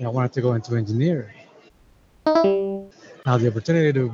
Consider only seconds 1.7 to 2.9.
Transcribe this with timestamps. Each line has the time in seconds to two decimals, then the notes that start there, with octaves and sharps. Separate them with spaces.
2.26 D#4
2.35 E4
2.44 G3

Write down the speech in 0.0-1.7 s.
I wanted to go into engineering.